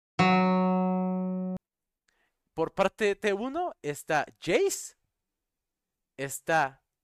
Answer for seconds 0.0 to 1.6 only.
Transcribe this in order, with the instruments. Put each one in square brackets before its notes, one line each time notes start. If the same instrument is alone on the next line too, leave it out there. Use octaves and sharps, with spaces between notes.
[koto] F#3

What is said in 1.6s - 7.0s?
Por parte de T1 está Jace, está